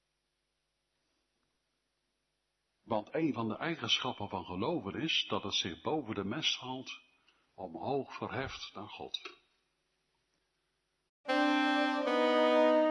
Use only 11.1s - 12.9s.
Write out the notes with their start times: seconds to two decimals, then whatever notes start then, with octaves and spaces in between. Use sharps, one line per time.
11.29 C4 D4
12.06 B3 D#4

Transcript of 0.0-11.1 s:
Want een van de eigenschappen van geloven is dat het zich boven de mest haalt, omhoog verheft naar God.